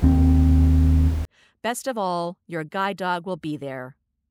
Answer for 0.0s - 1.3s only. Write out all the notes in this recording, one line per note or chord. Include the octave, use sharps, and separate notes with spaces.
D#2 C4